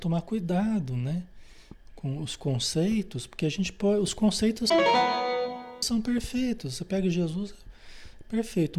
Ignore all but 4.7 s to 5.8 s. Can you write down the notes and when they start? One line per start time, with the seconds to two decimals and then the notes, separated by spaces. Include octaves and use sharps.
4.71 E4
4.78 C#5
4.86 A#4
4.94 B3